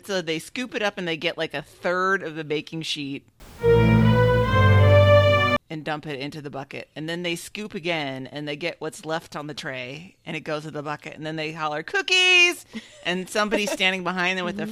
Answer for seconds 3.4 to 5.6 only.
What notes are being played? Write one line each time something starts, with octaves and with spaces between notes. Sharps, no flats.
A#1 A2 E3 A#4
B4
G1 G2 D3 C5
D5
B2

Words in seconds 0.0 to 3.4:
so they scoop it up and they get like a third of the baking sheet